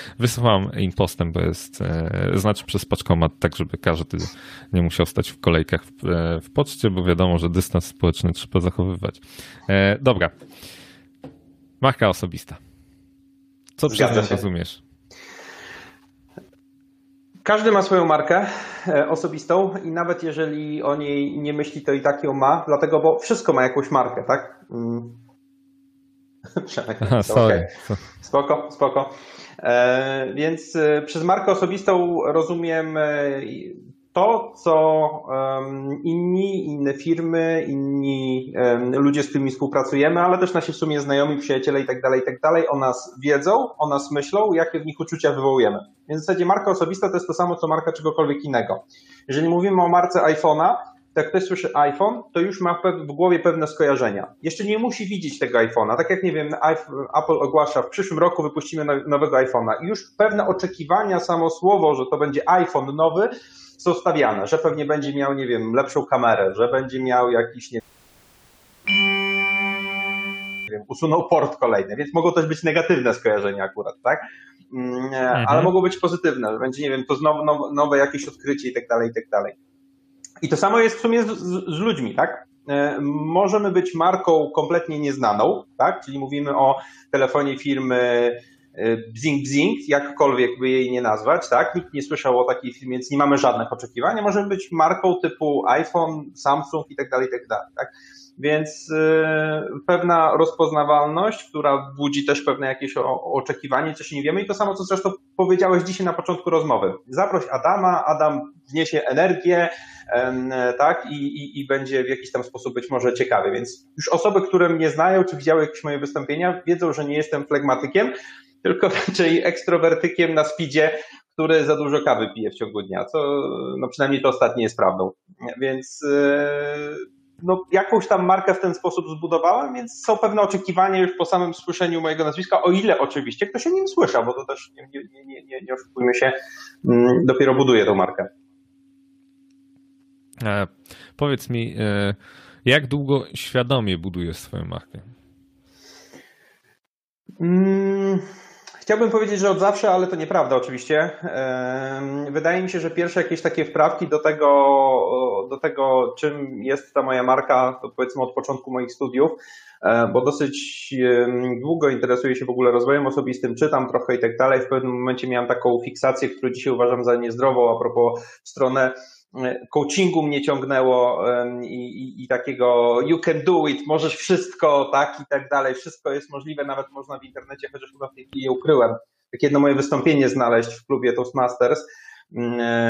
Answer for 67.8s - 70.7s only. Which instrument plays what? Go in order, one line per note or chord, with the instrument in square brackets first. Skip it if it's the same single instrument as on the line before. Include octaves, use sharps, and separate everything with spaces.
[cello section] G3 [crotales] D7 F#7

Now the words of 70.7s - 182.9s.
wiem, usunął port kolejny, więc mogą też być negatywne skojarzenia akurat, tak? Mm, mhm. Ale mogą być pozytywne, że będzie, nie wiem, to znowu nowe, jakieś odkrycie i tak dalej, i tak dalej. I to samo jest w sumie z, z ludźmi, tak? E, możemy być marką kompletnie nieznaną, tak? Czyli mówimy o telefonie firmy bzing bzing, jakkolwiek by jej nie nazwać, tak? Nikt nie słyszał o takiej firmie, więc nie mamy żadnych oczekiwań. Możemy być marką typu iPhone, Samsung i tak dalej, i tak tak? Więc yy, pewna rozpoznawalność, która budzi też pewne jakieś oczekiwanie, coś nie wiemy i to samo, co zresztą powiedziałeś dzisiaj na początku rozmowy. Zaproś Adama, Adam wniesie energię, tak, I, i, i będzie w jakiś tam sposób być może ciekawy, więc już osoby, które mnie znają, czy widziały jakieś moje wystąpienia, wiedzą, że nie jestem flegmatykiem, tylko raczej ekstrowertykiem na speedzie, który za dużo kawy pije w ciągu dnia, co no przynajmniej to ostatnie jest prawdą. Więc yy, no, jakąś tam markę w ten sposób zbudowałem, więc są pewne oczekiwania już po samym słyszeniu mojego nazwiska, o ile oczywiście ktoś o nim słyszał, bo to też nie, nie, nie, nie, nie oszukujmy się, mm, dopiero buduje tą markę. E, powiedz mi, e, jak długo świadomie budujesz swoją markę? Mm Chciałbym powiedzieć, że od zawsze, ale to nieprawda oczywiście. Wydaje mi się, że pierwsze jakieś takie wprawki do tego, do tego czym jest ta moja marka, to powiedzmy od początku moich studiów, e, bo dosyć długo interesuję się w ogóle rozwojem osobistym, czytam trochę i tak dalej. W pewnym momencie miałem taką fiksację, którą dzisiaj uważam za niezdrową, a propos stronę coachingu mnie ciągnęło i, i, i, takiego you can do it, możesz wszystko, tak i tak dalej, wszystko jest możliwe, nawet można w internecie, chociaż chyba w tej chwili je ukryłem, takie jedno moje wystąpienie znaleźć w klubie Toastmasters,